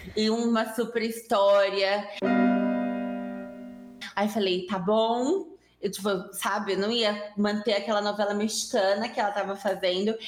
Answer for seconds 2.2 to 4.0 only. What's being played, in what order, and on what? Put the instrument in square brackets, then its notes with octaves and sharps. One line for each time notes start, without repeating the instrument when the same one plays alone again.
[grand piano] G3 B3 D#5 F5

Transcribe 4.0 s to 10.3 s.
Aí eu falei: tá bom. Eu, tipo, sabe, eu não ia manter aquela novela mexicana que ela tava fazendo.